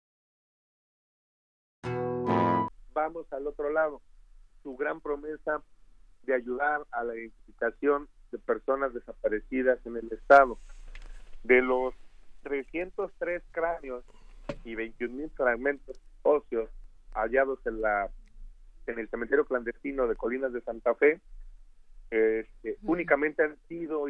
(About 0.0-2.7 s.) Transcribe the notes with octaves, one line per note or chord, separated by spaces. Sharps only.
E2 B2 F#4
F2 A2 D#3 B5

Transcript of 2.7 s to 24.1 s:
Vamos al otro lado. Su gran promesa de ayudar a la identificación de personas desaparecidas en el Estado. De los 303 cráneos y 21 mil fragmentos óseos hallados en la en el cementerio clandestino de Colinas de Santa Fe, este, únicamente han sido